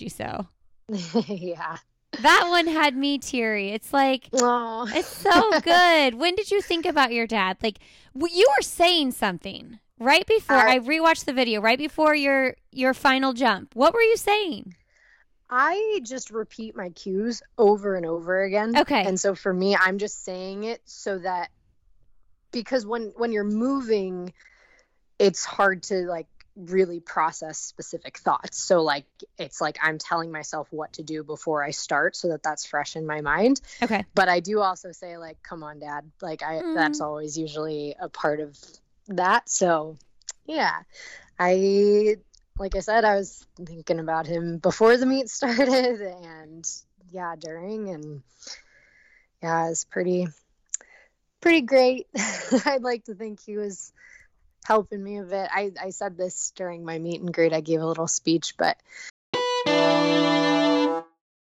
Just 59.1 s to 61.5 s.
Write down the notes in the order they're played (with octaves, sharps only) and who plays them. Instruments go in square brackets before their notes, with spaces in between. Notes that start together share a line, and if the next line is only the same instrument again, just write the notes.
[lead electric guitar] B4
[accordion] E3 [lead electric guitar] D4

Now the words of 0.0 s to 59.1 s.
you so. yeah That one had me teary. It's like oh it's so good. when did you think about your dad? Like you were saying something right before I- I rewatched the video, right before your your final jump. What were you saying? I just repeat my cues over and over again. Okay. And so for me, I'm just saying it so that because when when you're moving, it's hard to like really process specific thoughts. So like it's like I'm telling myself what to do before I start so that that's fresh in my mind. Okay. But I do also say like come on dad. Like I Mhm. that's always usually a part of that. So yeah. I like I said, I was thinking about him before the meet started and yeah, during and yeah, it's pretty pretty great. I'd like to think he was helping me a bit. I, I said this during my meet and greet. I gave a little speech, but